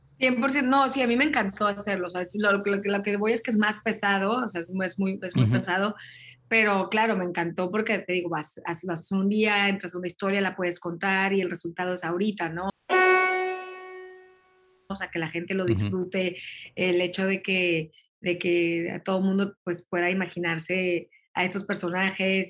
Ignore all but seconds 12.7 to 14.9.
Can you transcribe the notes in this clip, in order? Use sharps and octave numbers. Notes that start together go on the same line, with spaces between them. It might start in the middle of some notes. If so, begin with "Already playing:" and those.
F#4